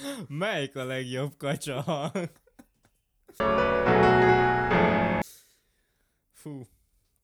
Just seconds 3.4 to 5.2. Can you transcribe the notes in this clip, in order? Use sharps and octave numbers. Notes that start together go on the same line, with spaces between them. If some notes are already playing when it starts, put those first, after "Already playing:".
Already playing: D2 C#3 F#3 A3 C#5 D5
B4
B1 B2 F#3 A3 F#4
G#4
F#4
G#4
F#4
G#1 F#2 F3 A3 G#4